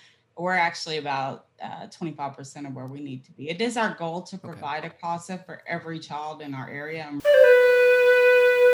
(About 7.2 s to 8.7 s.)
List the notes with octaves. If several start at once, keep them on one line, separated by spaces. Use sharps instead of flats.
D5
C5
B4